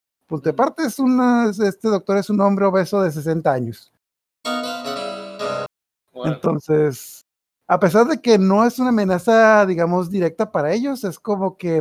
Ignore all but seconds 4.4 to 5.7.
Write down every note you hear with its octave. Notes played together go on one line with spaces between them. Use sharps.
B3 D#4 A#4 F5 C#6
B4 C5 F5
C#3 E5 F#5
G3 E4
G2 C3 G3 G#3